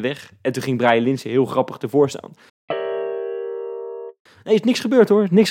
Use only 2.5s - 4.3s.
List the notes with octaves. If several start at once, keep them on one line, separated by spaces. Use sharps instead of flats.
G4 A#4 C#5 D5 E5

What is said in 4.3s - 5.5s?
Nee, is niks gebeurd hoor, niks